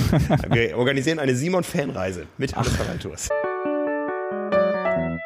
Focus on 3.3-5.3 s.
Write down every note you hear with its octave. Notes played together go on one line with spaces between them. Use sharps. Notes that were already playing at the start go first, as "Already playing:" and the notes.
Already playing: A4 D5
F#4
D4
A4
F#4
G#3
F#3 D5
F#3
E5
E2